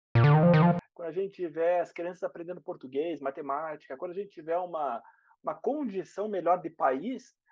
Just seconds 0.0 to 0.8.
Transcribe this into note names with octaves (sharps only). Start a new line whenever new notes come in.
A#2
D3
D#3
F3
D#3
F3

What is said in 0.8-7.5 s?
quando a gente tiver as crianças aprendendo português, matemática, quando a gente tiver uma, uma condição melhor de país,